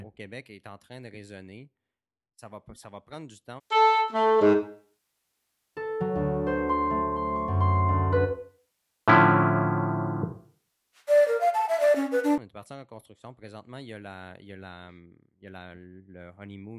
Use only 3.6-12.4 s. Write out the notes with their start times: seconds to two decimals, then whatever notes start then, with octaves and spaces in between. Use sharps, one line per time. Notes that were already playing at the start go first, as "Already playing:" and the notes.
3.71 A4
4.11 A3
4.40 G#2
5.77 A4
6.01 F#3
6.15 D2
6.47 C5
6.69 C6
6.90 A3
7.16 C6
7.36 C#6
7.48 F#2
7.60 C6
7.88 D2
8.12 B4
9.08 A2 D3 F3 C#4 E4
11.09 D5
11.28 A#4
11.41 F5
11.54 A5
11.69 E5
11.80 D5
11.96 C#4
12.12 B4
12.24 D4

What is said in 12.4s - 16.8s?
On est parti en reconstruction. Présentement, il y a, la, il y a, la, il y a la- le honeymoon